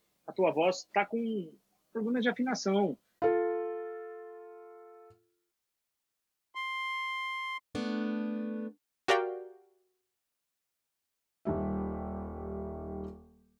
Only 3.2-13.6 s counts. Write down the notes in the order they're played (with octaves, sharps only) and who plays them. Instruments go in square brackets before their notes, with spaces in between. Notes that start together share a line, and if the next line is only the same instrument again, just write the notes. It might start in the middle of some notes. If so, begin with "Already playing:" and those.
[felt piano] F4 A4
[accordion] C6
[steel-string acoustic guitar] A3 B3 D4
[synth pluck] F#4 G4 A#4 D5 F5 G5
[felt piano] D#1 D#3 G3 E5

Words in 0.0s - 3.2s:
a tua voz tá com problemas de afinação